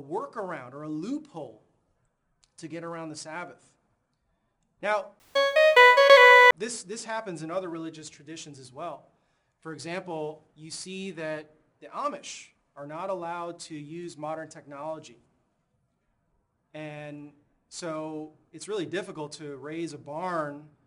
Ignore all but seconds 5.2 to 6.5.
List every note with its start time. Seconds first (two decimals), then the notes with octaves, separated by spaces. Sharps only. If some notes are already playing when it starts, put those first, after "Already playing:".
5.36 C#5
5.56 D#5
5.76 B4
5.97 C#5
6.10 C#5
6.17 B4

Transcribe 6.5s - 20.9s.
this, this happens in other religious traditions as well. For example, you see that the Amish are not allowed to use modern technology. And so it's really difficult to raise a barn